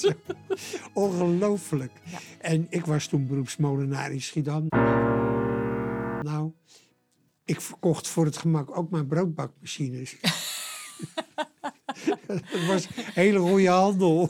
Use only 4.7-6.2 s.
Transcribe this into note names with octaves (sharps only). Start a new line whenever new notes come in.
C2 A#2 G3 A#3 C#4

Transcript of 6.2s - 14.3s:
Nou, ik verkocht voor het gemak ook maar broodbakmachines. dat was een hele goede handel.